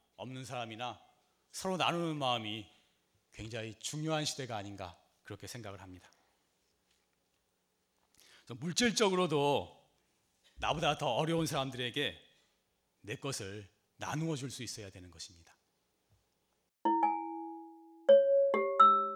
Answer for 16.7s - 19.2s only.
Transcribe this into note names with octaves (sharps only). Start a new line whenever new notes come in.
E4
G#5
C#5
G4
E6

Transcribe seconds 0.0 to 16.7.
없는 사람이나 서로 나누는 마음이 굉장히 중요한 시대가 아닌가 그렇게 생각을 합니다. 물질적으로도 나보다 더 어려운 사람들에게 내 것을 나누어 줄 수 있어야 되는 것입니다.